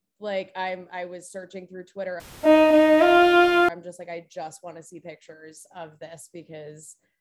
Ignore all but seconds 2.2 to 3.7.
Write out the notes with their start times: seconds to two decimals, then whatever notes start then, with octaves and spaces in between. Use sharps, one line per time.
2.45 D#4
2.73 D#4
3.01 F4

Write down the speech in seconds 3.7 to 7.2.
I'm just like, I just want to see pictures of this because